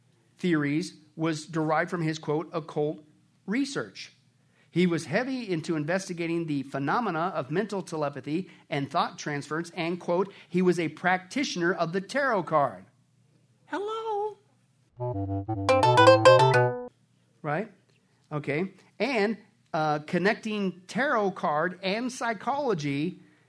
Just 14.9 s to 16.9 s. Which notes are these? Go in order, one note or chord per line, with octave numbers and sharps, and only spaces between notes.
B2
G2
G2
A2
G2
G2 C4
B2 A4
A2 B4
C5
B2 C5
C3 A4
B2 B3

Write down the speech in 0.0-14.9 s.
theories was derived from his quote occult research. He was heavy into investigating the phenomena of mental telepathy and thought transference, and, quote, he was a practitioner of the tarot card. Hello?